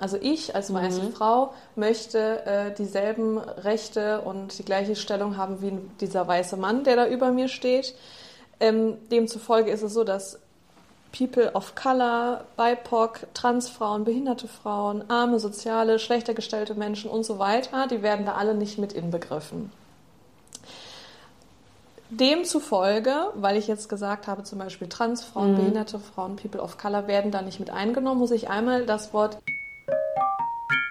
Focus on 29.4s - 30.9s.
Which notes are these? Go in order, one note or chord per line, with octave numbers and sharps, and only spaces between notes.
C#7
C#5 D#5
G5 D6
A#5
F6 G#6 A6 C#7 D7 G7